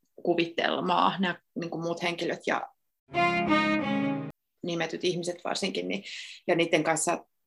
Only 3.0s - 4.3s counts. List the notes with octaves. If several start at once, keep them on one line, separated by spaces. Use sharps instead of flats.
C#3 F3 G#3 F4
D#4
C3 D#3 G#3 C#4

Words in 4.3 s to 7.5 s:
nimetyt ihmiset varsinkin, niin, ja niiden kanssa,